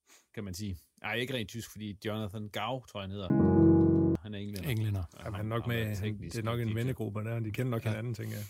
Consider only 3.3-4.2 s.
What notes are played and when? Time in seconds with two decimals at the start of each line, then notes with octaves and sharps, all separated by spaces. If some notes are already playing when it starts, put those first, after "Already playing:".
Already playing: C#3 E3 G#3
3.39 F#2
3.56 E3